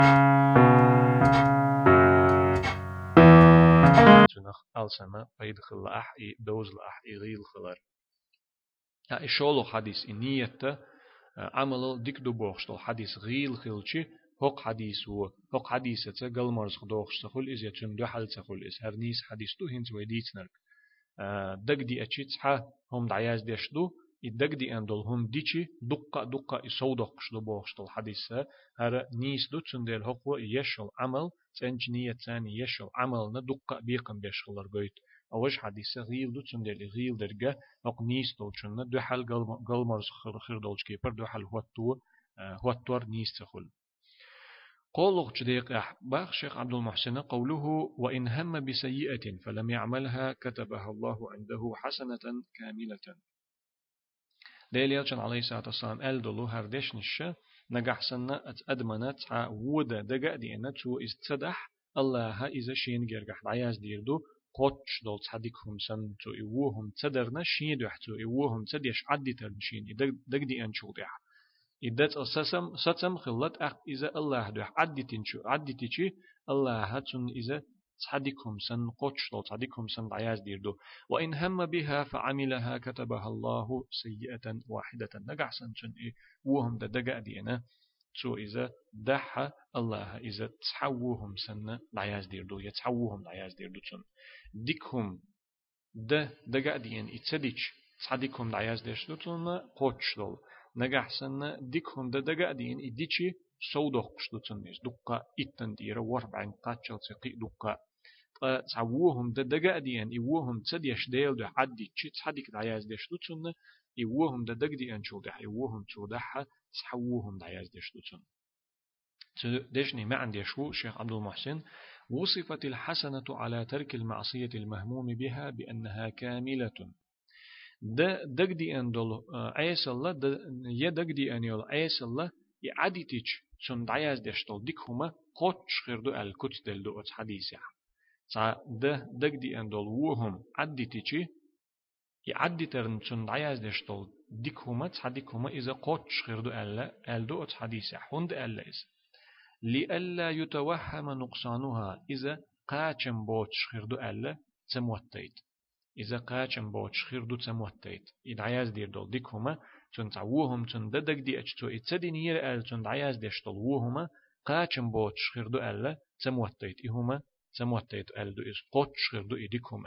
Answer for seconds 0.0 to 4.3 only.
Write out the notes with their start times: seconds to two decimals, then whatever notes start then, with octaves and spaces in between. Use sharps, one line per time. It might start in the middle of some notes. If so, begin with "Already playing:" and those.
Already playing: C#3
0.56 B2
1.21 C#3
1.86 F#2 F#3
3.17 E2 E3
3.83 C#3
3.97 A#3
4.06 G#3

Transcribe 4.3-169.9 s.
زنخ ألسما بيدخل أح دوز لأح غيل خلر. شولو حديث إنية عمل ديك دو بوخشتو حديث غيل خلشي هق حديث هو هق حديث تقل مرز خدوخش تقول إز يتشن دو حل تقول إز هرنيس حديث دو هنز ويديت نرك. دق دي أتشيت حا هم دعياز ديش دو الدق دي أن دول هم ديشي دقة دقة يصودقش دو بوخش دول حديث هر نيس دو تندل هقو يشل عمل تنج نية تاني يشل عمل ندقة بيقم بيشغلر قويت أوش حديث غيل دو تندل غيل درجة هق نيس دول شن دو حل قل مرز خير دولش كيبر دو حل هو تو هو تور نيس تخل. قوله جديق أحباخ شيخ عبد المحسن قوله وإن هم بسيئة فلم يعملها كتبها الله عنده حسنة كاملة. ديل يلشن عليه الصلاة والسلام أل دلو هردش نشة نجح سنة أدمنت ودا دقا دينا تو استدح الله إذا شين جرجح دعياز ديردو قوتش دول تصحديكهم سن تو إيوهم تدرنا شين دوح تو إيوهم تديش عدي ترن شين. دق دي أنشو دوح إدت أساسم ستم خلت أخ إذا الله دوح عدي تنشو عدي تيجي الله هاتون إذا تصحدكم سن قوتش دول تصحدكم سن عياز ديردو. وإن هم بها فعملها كتبها الله سيئة واحدة. نقع سن إيه؟ وهم دا دقا دينا. تو إذا دح الله. إذا تحوهم سنة دعياز ديردو. يتحوهم دعياز ديردو تون ديكهم ده دقا دين إتسديش تصديكهم دعياز ديردو تون قوتش دول نجح سنة ديكهم ده دقا دين إديشي سودوخ قشدو تون نيس دقا إتن ديرا وربعين قاتشل تقي دقا تعوهم ده دقا دين إيوهم تسديش ديل ده عدي تشي تصديك دعياز ديردو تون إيوهم ده دق دي أنشو دح إيوهم تو دح تحوهم دعياز دشتوتن دشني ما عندي شو شيخ عبد المحسن وصفت الحسنة على ترك المعصية المهموم بها بأنها كاملة. ده دق دي أن دول عيس الله ده يدق دي أن يول عيس الله يعدي تيج سن دعياز دشتول ديك هما قوتش خيردو الكتس دل دو حديث ده دق دي أن دول وهم عدي تيجي يعدي ترن تشن عياز دشتول ديك هما تصحديك هما إذا قوتش خيردو ألا ألدو حديثة حند ألا إذا لألا يتوهم نقصانها إذا قاچم بوتش خيردو ألا تموتيت إذا قاچم بوتش خيردو تموتيت إذا عياز دير دول ديك هما تشن تعوهم تشن ددك دي أجتو إتسدي نير أل تشن عياز دشتول وهما قاچم بوتش خيردو ألا تموتيت إهما تموتيت ألدو إذ قوتش خيردو إديكهم